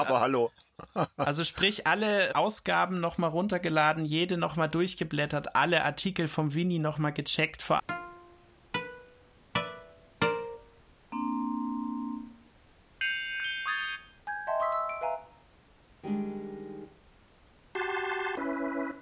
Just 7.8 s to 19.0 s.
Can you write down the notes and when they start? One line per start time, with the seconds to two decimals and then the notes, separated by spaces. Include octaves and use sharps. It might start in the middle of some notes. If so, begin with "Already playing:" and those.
7.89 F4
8.74 B4
9.55 B4 D5 E5
10.21 A#4 C5 D5
11.12 A#3 C4 D4 C6
13.01 G6 C7 C#7 D#7 F7 F#7
13.40 G6 G7
13.66 C#6 D#6 G#6 A6
14.27 G#5 G6 G#6
14.47 D#5 E5 F#5 G5 A5 C6
14.60 C6 C#6 D#6 E6 B6
14.72 E6
14.89 D7
15.01 B4 E5 F5 G#5 A#5
16.03 D#3 G3 G#3 D4
17.75 F#4 G4 A5 C6
18.37 C#4 E4 B4